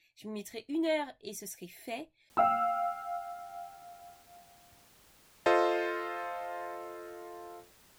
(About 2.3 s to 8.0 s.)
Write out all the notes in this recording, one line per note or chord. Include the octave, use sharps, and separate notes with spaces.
F5 G5 E6
F4 A4 C5 D#5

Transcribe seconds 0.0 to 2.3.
je m'y mettrai une heure et ce serait fait.